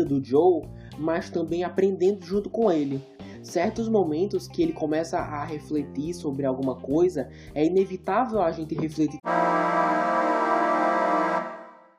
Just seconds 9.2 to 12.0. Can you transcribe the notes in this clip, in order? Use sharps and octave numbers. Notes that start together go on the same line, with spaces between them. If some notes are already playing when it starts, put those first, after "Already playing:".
F3 G3 A#3 D#4 E4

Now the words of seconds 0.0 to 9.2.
do Joe, mas também aprendendo junto com ele certos momentos que ele começa a refletir sobre alguma coisa, é inevitável a gente refletir